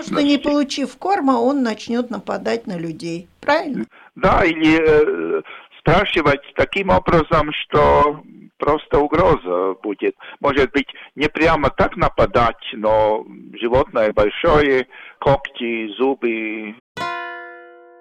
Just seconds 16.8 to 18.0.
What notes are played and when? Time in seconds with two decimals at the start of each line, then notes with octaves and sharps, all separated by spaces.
16.97 F4 B4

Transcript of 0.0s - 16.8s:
что не получив корма, он начнет нападать на людей. Правильно? Да, или э, спрашивать таким образом, что просто угроза будет. Может быть, не прямо так нападать, но животное большое, когти, зубы